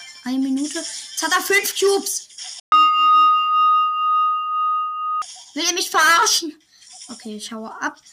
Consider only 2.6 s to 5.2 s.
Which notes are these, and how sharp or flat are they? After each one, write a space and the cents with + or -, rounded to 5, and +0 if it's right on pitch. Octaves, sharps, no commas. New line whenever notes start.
D#6 +0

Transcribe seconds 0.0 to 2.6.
eine Minute. Jetzt hat er fünf Cubes.